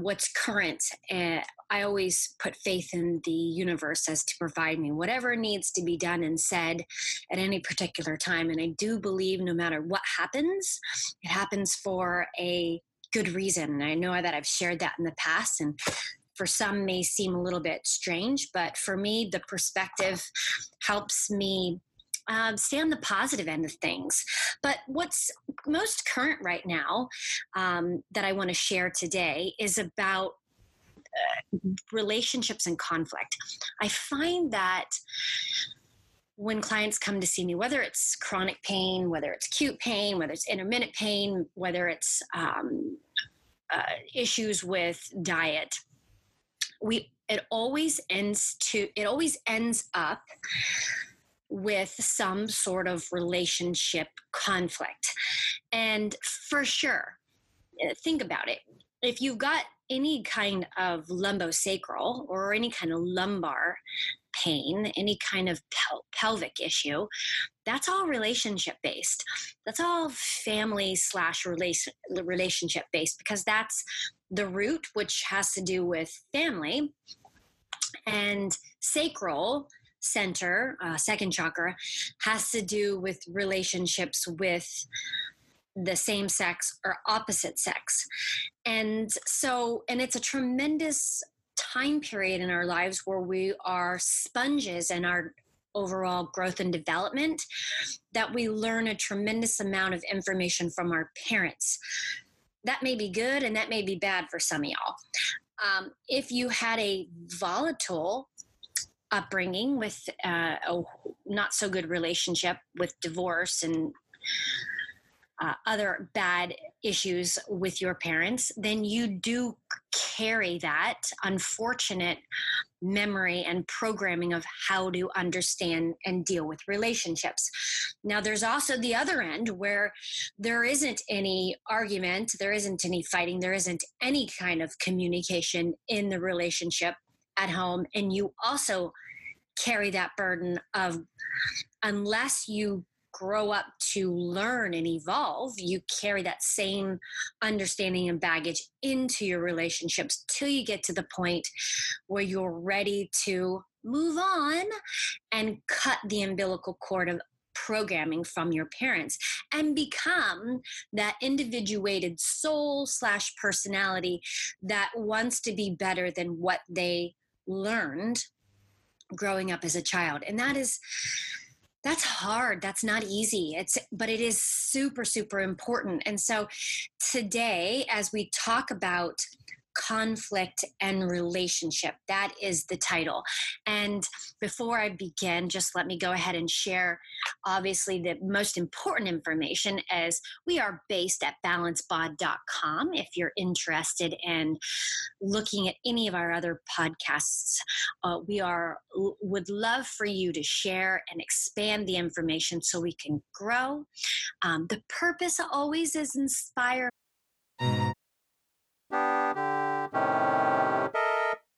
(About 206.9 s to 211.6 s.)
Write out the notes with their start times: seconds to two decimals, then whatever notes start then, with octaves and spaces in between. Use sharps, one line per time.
207.60 G#2 B2 A#5
208.91 B3 D4 G4
209.35 D3 G4
209.93 A2 C3 D#3 C#4 G4
210.94 A4 A#4 D#5 E5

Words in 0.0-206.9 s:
what's current. I always put faith in the universe as to provide me whatever needs to be done and said at any particular time. And I do believe no matter what happens, it happens for a good reason. And I know that I've shared that in the past, and for some may seem a little bit strange, but for me, the perspective helps me um, stay on the positive end of things. But what's most current right now um, that I want to share today is about uh, relationships and conflict. I find that when clients come to see me, whether it's chronic pain, whether it's acute pain, whether it's intermittent pain, whether it's um, uh, issues with diet, we it always ends to it always ends up with some sort of relationship conflict. And for sure, uh, think about it. If you've got any kind of lumbosacral or any kind of lumbar pain, any kind of pel- pelvic issue, that's all relationship based. That's all family slash relationship based because that's the root, which has to do with family, and sacral center, uh, second chakra, has to do with relationships with the same sex or opposite sex. And so, and it's a tremendous time period in our lives where we are sponges in our overall growth and development that we learn a tremendous amount of information from our parents. That may be good and that may be bad for some of y'all. Um, if you had a volatile upbringing with uh, a not so good relationship with divorce and uh, other bad issues with your parents, then you do carry that unfortunate memory and programming of how to understand and deal with relationships. Now, there's also the other end where there isn't any argument, there isn't any fighting, there isn't any kind of communication in the relationship at home and you also carry that burden of unless you grow up to learn and evolve, you carry that same understanding and baggage into your relationships till you get to the point where you're ready to move on and cut the umbilical cord of programming from your parents and become that individuated soul slash personality that wants to be better than what they learned growing up as a child and that is that's hard that's not easy it's but it is super super important and so today as we talk about conflict and relationship. That is the title. And before I begin, just let me go ahead and share obviously the most important information as we are based at balancebod.com if you're interested in looking at any of our other podcasts. Uh, we are would love for you to share and expand the information so we can grow. Um, the purpose always is inspire,